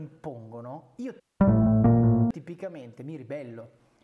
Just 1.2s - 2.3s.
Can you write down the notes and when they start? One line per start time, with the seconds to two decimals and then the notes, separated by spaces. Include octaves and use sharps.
1.41 G3
1.47 A1 A2 A3
1.66 A2
1.84 A1 A#2 A#3
2.03 A2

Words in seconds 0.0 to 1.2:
impongono, io